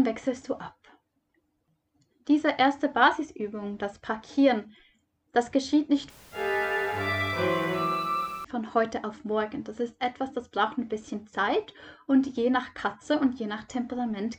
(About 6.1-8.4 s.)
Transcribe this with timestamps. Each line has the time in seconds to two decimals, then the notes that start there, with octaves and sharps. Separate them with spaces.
6.33 G4 A4 B4 D#5 F5 G#5
6.95 G2 E5 D6
7.34 E3 F#3 B4 C5
7.73 D6 E6